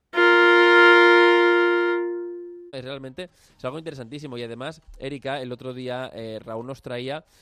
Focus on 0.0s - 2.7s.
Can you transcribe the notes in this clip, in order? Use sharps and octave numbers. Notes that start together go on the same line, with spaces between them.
F4 A#4